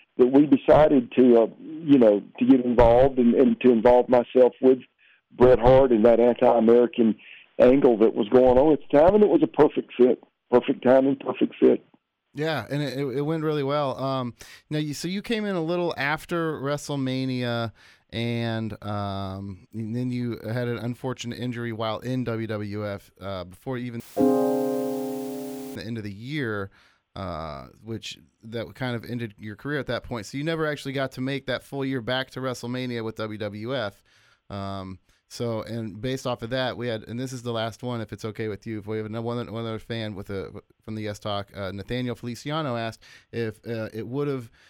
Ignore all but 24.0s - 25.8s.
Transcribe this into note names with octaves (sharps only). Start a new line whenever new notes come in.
C4 D4 G#4 C5 F5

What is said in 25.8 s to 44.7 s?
the end of the year, uh, which that kind of ended your career at that point. So you never actually got to make that full year back to WrestleMania with WWF. Um, so, and based off of that, we had, and this is the last one, if it's okay with you. If we have another one, one other fan with a from the Yes Talk, uh, Nathaniel Feliciano asked if uh, it would have,